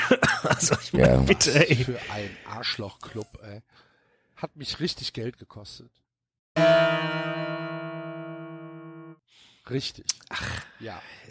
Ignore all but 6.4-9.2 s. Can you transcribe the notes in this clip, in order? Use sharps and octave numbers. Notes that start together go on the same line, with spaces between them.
D#3 E3 E4